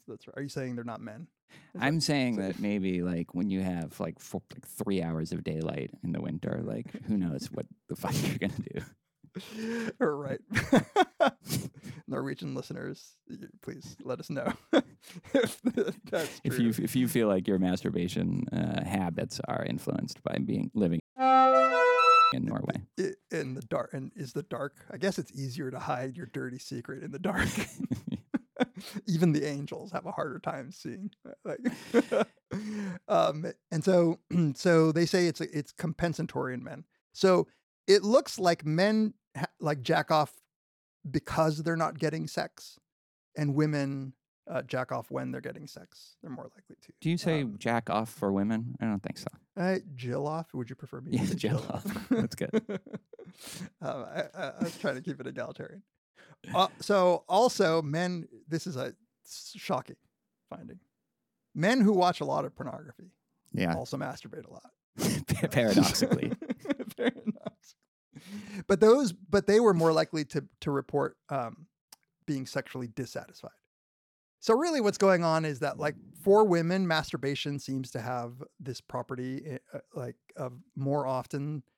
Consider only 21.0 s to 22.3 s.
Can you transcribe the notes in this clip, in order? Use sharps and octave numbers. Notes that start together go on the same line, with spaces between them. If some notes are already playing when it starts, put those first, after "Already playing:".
C4
E5
B4
E6